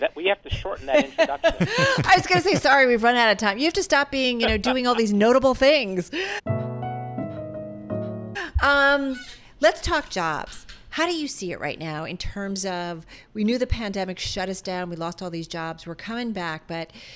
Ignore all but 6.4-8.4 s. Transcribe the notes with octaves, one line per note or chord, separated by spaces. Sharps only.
B2 A3 E5
F#5
G#2 D#3 G#3 E5
D#5
D#5
A2 F#3 A3 D#5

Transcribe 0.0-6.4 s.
That we have to shorten that introduction. I was going to say, sorry, we've run out of time. You have to stop being, you know, doing all these notable things.